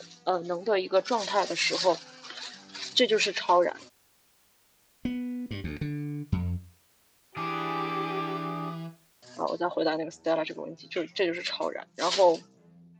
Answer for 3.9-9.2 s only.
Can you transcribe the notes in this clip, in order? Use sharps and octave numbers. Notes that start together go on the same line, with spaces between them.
B3
G2
D2
D3
F2
E3 D4 G4 G#4 D6